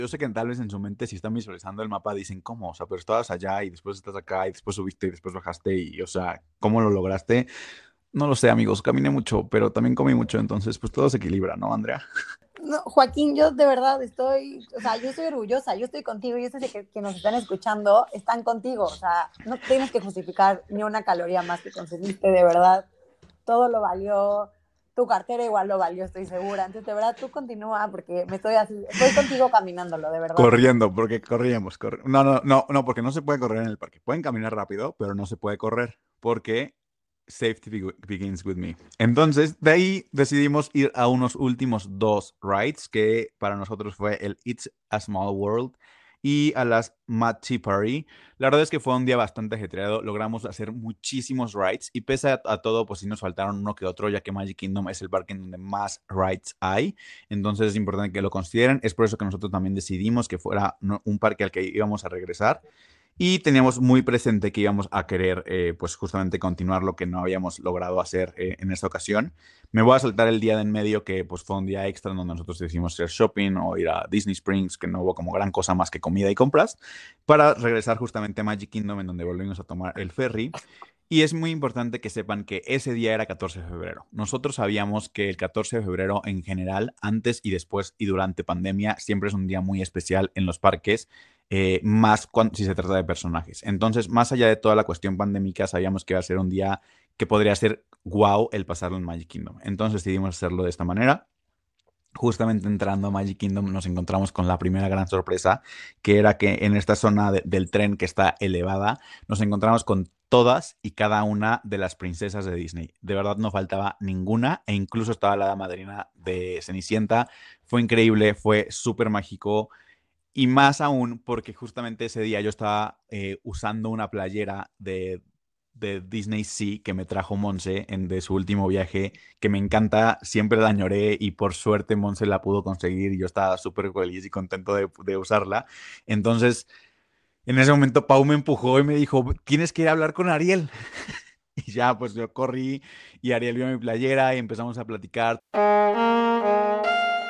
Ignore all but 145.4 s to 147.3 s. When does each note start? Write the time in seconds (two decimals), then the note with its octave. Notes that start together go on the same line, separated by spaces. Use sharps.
145.54 G#3
145.97 A#3
146.45 G#3
146.85 F5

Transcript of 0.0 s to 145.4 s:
Yo sé que tal vez en su mente, si están visualizando el mapa, dicen, ¿cómo? O sea, pero estabas allá y después estás acá y después subiste y después bajaste y, o sea, ¿cómo lo lograste? No lo sé, amigos, caminé mucho, pero también comí mucho, entonces pues todo se equilibra, ¿no, Andrea? No, Joaquín, yo de verdad estoy, o sea, yo estoy orgullosa, yo estoy contigo, yo sé que, que nos están escuchando, están contigo, o sea, no tienes que justificar ni una caloría más que consumiste, de verdad, todo lo valió, tu cartera igual lo valió, estoy segura, entonces de verdad tú continúa porque me estoy así, estoy contigo caminándolo, de verdad. Corriendo, porque corríamos, corri- no, no, no, no, porque no se puede correr en el parque, pueden caminar rápido, pero no se puede correr, porque Safety beg- begins with me. Entonces, de ahí decidimos ir a unos últimos dos rides, que para nosotros fue el It's a Small World y a las Mad Tea Party. La verdad es que fue un día bastante ajetreado, logramos hacer muchísimos rides y pese a, a todo, pues sí nos faltaron uno que otro, ya que Magic Kingdom es el parque en donde más rides hay. Entonces es importante que lo consideren. Es por eso que nosotros también decidimos que fuera un parque al que íbamos a regresar. Y teníamos muy presente que íbamos a querer, eh, pues justamente continuar lo que no habíamos logrado hacer eh, en esta ocasión. Me voy a saltar el día de en medio, que pues fue un día extra donde nosotros decidimos hacer shopping o ir a Disney Springs, que no hubo como gran cosa más que comida y compras, para regresar justamente a Magic Kingdom, en donde volvimos a tomar el ferry. Y es muy importante que sepan que ese día era 14 de febrero. Nosotros sabíamos que el 14 de febrero en general, antes y después y durante pandemia, siempre es un día muy especial en los parques, eh, más cuando, si se trata de personajes. Entonces, más allá de toda la cuestión pandémica, sabíamos que iba a ser un día que podría ser wow el pasarlo en Magic Kingdom. Entonces decidimos hacerlo de esta manera. Justamente entrando a Magic Kingdom nos encontramos con la primera gran sorpresa, que era que en esta zona de- del tren que está elevada, nos encontramos con todas y cada una de las princesas de Disney. De verdad no faltaba ninguna e incluso estaba la madrina de Cenicienta. Fue increíble, fue súper mágico. Y más aún porque justamente ese día yo estaba eh, usando una playera de, de Disney Sea que me trajo Monse en, de su último viaje, que me encanta, siempre la añoré y por suerte Monse la pudo conseguir y yo estaba súper feliz y contento de, usarla. Entonces, en ese momento Pau me empujó y me dijo, tienes que ir a hablar con Ariel. Y ya, pues yo corrí y Ariel vio mi playera y empezamos a platicar.